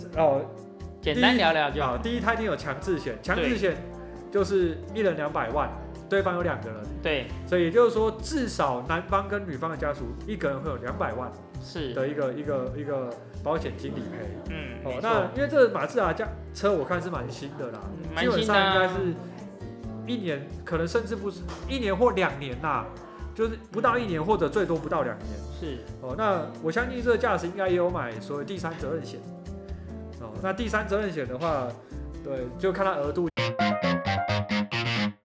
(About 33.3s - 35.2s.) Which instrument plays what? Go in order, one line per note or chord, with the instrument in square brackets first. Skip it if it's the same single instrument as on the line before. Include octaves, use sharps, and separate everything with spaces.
[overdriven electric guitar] A#2 [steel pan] C5
[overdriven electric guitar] G#2 [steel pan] F5
[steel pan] D#5
[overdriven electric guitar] F2 [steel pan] C#5
[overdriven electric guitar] G2 [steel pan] G5
[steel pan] F5
[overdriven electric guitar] G#2 [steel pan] D#5
[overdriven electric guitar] G#2
A#2
A#2
G#2